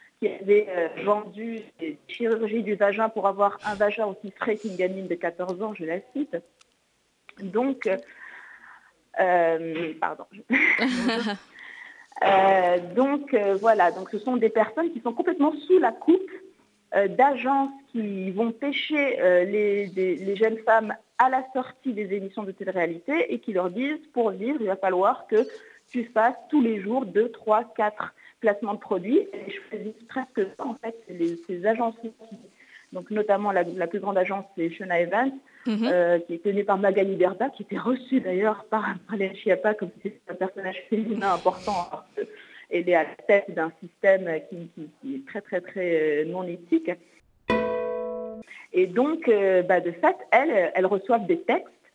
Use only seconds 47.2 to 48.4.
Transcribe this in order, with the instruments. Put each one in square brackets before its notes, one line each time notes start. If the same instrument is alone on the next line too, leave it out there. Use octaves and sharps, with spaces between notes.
[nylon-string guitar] A3 [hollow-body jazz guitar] B4